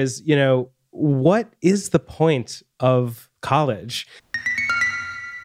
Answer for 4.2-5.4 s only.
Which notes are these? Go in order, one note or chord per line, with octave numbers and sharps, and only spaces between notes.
A#6
B6
C#7
F6
B6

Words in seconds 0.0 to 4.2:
is, you know, what is the point of college?